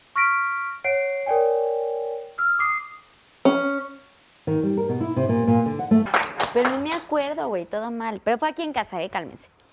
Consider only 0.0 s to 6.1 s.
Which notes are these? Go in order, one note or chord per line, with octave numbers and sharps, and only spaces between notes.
C#6 F6 A#6 B6 D7
C#5 F#5 C7 D7
A#4 C#5 D5 G5 G#5
E6 F6
D6 D#6 C7
C#4
D#3
G3
A#4
B2
E4
C3
A#2
A#2
D3
F#5
A3